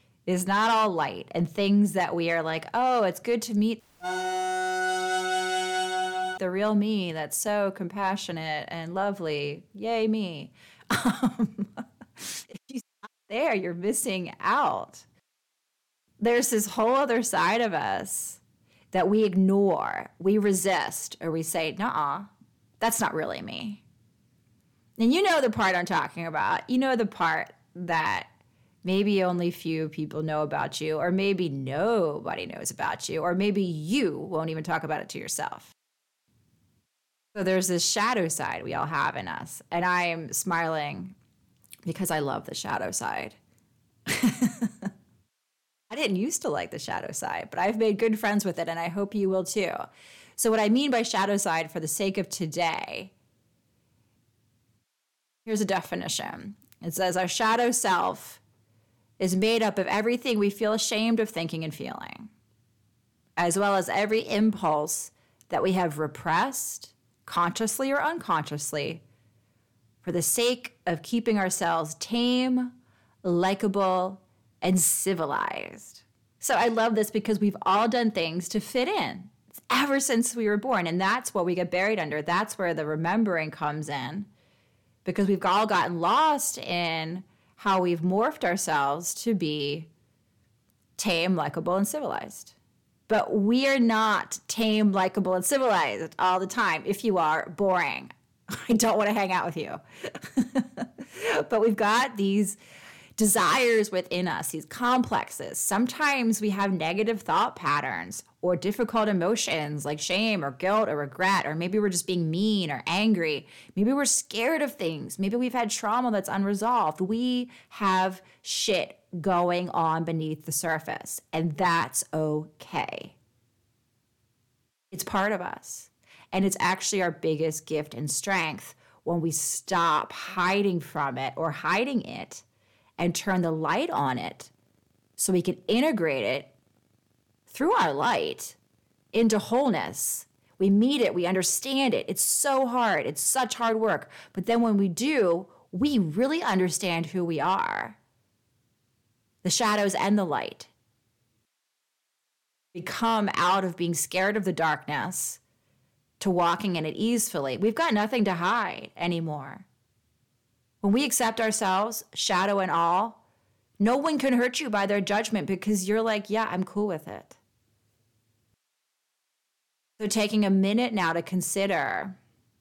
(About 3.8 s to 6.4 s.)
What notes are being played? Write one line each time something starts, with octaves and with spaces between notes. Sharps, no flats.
F#3 F#5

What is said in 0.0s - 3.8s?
is not all light and things that we are like, oh, it's good to meet